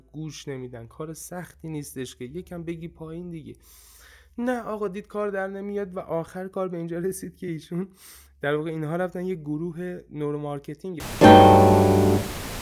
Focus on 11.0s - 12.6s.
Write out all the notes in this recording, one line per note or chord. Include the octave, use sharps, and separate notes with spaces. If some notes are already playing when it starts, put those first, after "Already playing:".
G2 F#3 A3 D#4 A4 G5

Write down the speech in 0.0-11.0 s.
گوش نمیدن کار سختی نیستش که یکم بگی پایین دیگه. نه آقا دید کار در نمیاد و آخر کار به اینجا رسید که ایشون در واقع اینها رفتن یه گروه neuromarketing